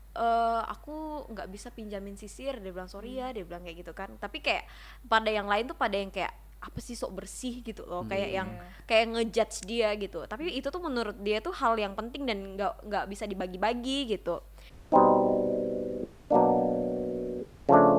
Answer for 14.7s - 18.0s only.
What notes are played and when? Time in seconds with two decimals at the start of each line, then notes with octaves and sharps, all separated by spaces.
14.92 B2 G3 C4 D#4
16.30 B2 F#3 A#3 D4
17.69 C#3 F3 A3 D4